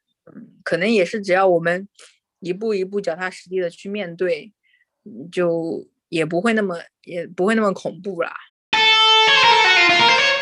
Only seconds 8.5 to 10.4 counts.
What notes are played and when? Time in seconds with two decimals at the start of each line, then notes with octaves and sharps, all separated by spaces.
8.74 A4
9.27 C#5
9.35 C5
9.44 A#4
9.51 A4
9.64 F#4
9.76 F4
9.90 F4
9.99 A#4
10.08 C5
10.18 C#5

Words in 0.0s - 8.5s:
嗯，可能也是只要我们一步一步脚踏实地的去面对，嗯就也不会那么也不会那么恐怖啦。